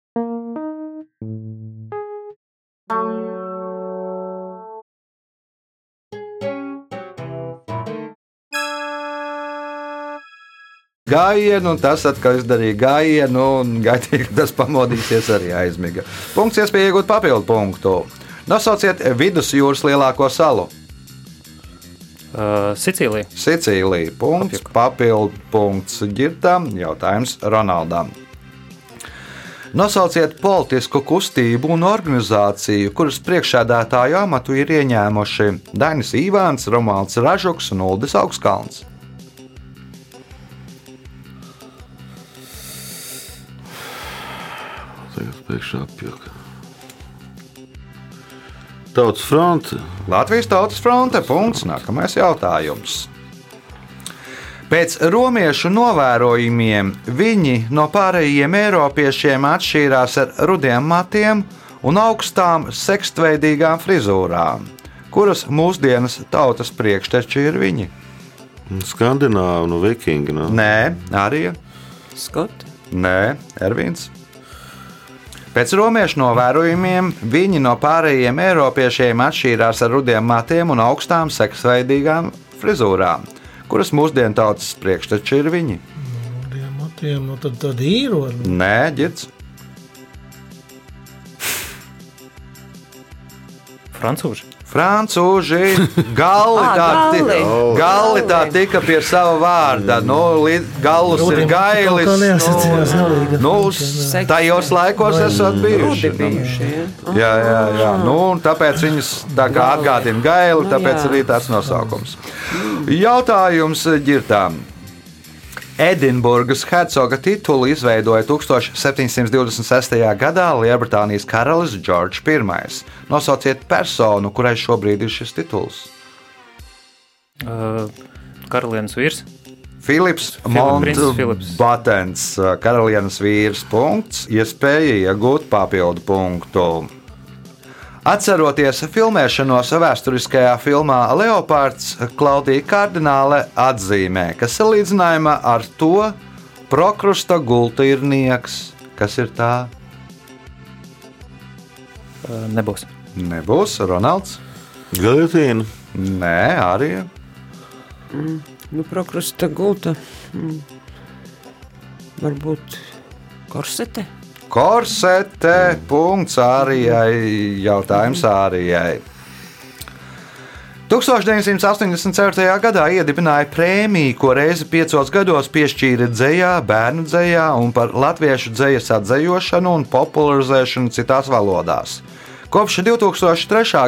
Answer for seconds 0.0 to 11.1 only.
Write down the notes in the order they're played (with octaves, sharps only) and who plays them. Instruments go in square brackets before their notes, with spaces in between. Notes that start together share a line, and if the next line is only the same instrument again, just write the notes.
[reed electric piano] A#3
D#4
A2
G#4
[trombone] F#3 [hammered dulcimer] A3
[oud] G#4
C#4 G4 C#5
F#3 C4 G4
E2 C3 E3
F#2 A#2 E4
D3 D#3 A3
[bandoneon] D4 [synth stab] E6 G#6 D#7